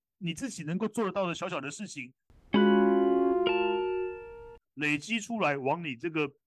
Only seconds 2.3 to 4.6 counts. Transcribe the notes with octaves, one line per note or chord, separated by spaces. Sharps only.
G#3 C#4 F4 F#4 B5 F#6
A#4 A5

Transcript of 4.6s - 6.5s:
累积出来，往你这个